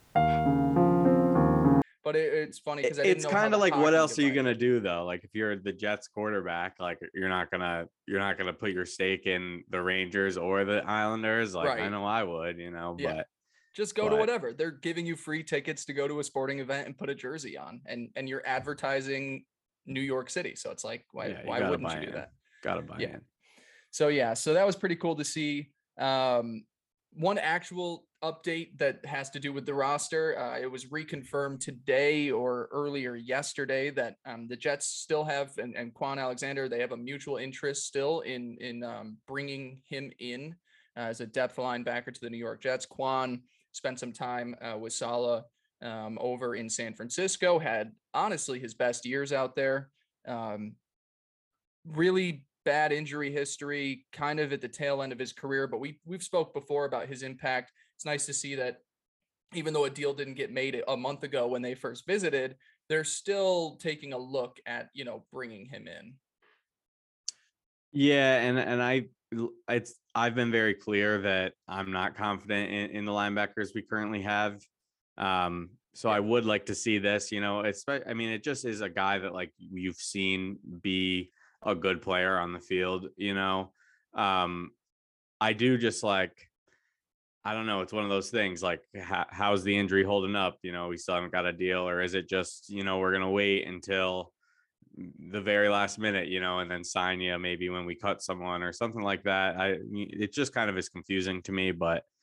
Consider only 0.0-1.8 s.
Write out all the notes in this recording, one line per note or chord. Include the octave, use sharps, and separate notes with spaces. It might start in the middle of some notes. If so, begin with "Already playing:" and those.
D#2 F5
C#3
F3
C4
D#2
C#3